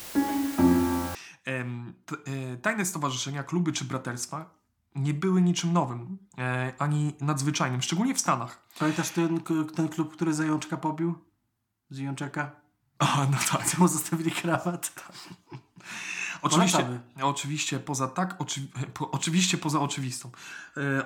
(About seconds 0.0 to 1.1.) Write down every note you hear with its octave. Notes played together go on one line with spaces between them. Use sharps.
C#4
F2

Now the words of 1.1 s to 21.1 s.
E, Tajne stowarzyszenia, kluby czy braterstwa nie były niczym nowym, e, ani nadzwyczajnym, szczególnie w Stanach. Pamiętasz ten, ten klub, który Zajączka pobił? Z Jączeka? A, no tak. Co mu zostawili krawat? Oczywiście, Polecamy. oczywiście poza tak, oczywi, po, oczywiście poza oczywistą, e,